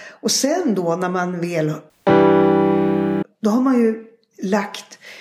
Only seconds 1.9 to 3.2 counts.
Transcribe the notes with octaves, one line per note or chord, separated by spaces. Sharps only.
G2 E3 G3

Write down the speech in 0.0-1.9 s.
Och sen då när man väl,